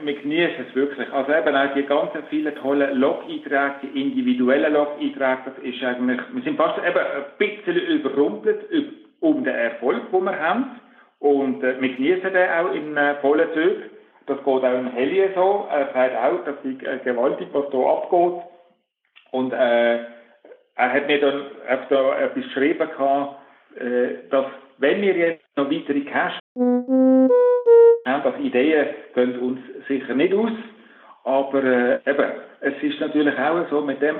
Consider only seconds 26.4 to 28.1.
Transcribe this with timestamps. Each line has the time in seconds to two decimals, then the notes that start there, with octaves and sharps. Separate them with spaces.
26.58 B3
26.89 C4
27.29 B4
27.67 A#4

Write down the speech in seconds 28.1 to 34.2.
haben, also Ideen gehen uns sicher nicht aus, aber äh, eben, es ist natürlich auch so, mit dem